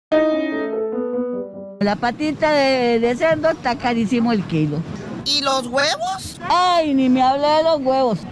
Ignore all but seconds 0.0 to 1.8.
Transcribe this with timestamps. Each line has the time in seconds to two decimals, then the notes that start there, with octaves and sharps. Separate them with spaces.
0.11 D#4 E4
0.31 C#4
0.52 A3
0.72 A4
0.92 B3
1.13 B3
1.33 G3
1.53 G3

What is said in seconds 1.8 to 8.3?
La patita de, de cerdo está carísimo el kilo. ¿Y los huevos? Ay, ni me hable de los huevos.